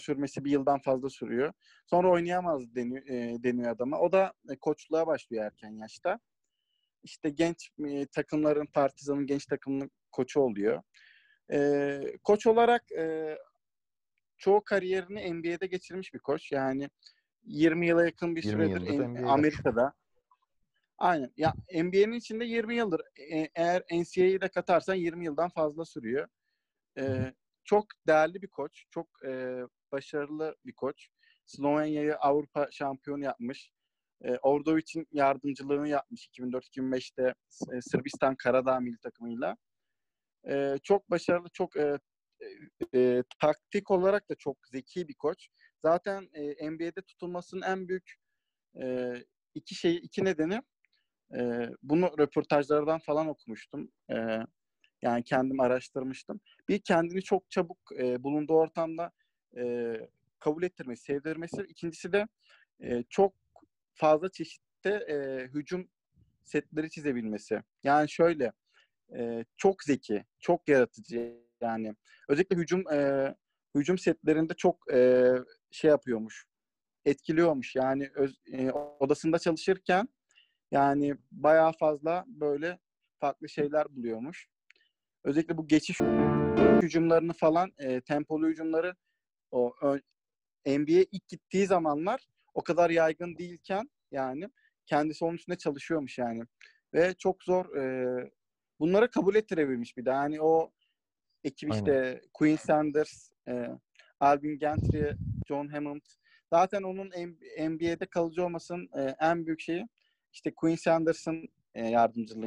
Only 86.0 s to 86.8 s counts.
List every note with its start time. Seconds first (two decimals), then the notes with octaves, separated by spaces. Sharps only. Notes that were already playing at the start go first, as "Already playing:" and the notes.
Already playing: D3 A3 D4 F4
86.19 D3
86.57 A3 D4 F4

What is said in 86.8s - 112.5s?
hücumlarını falan e, tempolu hücumları o NBA ilk gittiği zamanlar o kadar yaygın değilken yani kendisi onun üstünde çalışıyormuş yani. Ve çok zor e, bunlara kabul ettirebilmiş bir de. Yani o ekip işte Aynen. Queen Sanders, e, Alvin Gentry, John Hammond. Zaten onun NBA'de kalıcı olmasının e, en büyük şeyi işte Queen Sanders'ın e, yardımcılığını